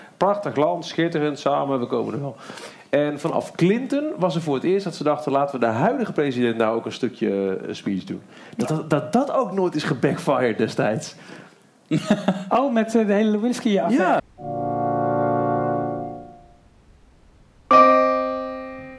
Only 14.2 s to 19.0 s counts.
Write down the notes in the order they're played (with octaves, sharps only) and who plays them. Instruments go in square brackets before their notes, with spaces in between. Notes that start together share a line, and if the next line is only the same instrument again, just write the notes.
[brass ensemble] A#2 D3 F3 F#4 D5 F5
[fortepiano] C4 D#5 [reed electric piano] D6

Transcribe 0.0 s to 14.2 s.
Prachtig land, schitterend, samen, we komen er wel. En vanaf Clinton was er voor het eerst dat ze dachten: laten we de huidige president nou ook een stukje eh, speech doen. Dat dat, dat, dat ook nooit is gebackfired destijds. Oh, met eh, de hele Lewinsky-affaire.